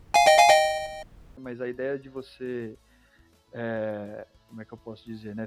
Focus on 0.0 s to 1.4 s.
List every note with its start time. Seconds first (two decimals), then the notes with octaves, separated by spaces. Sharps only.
0.14 F5 G#5
0.26 D#5 G5
0.39 F5 G#5
0.49 D#5 G5